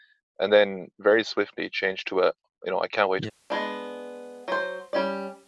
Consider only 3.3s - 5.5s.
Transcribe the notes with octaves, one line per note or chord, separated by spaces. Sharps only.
G#3 B3 D4
F#3 C5
G3 C#4 D5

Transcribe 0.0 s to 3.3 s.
and then very swiftly it changed to a, you know, I can't wait to Yeah.